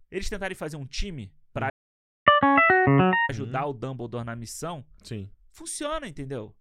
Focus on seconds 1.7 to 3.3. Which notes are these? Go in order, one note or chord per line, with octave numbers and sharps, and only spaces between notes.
D5
C#4
E5
F#4
C#3
F#3
A#5